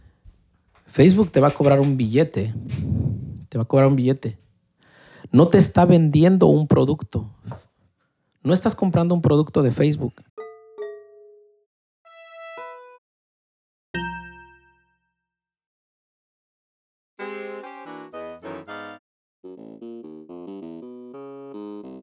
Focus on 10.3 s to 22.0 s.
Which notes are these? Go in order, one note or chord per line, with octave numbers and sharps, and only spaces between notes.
A4 F5
G#4 E5
E5
B4
C2 F3 A#5 G6 E7
G#3 C4 G4
C#4 G4 C5
E3 A#3 D4 F#4
E2 B3 D#5
F#2 D#3 E3 B3 A4 C#5
G#2 B3 D#4 D5 F5
F#2
A1
A#2
D#2
F2
G2
E2
B2
C#3
G#2
C2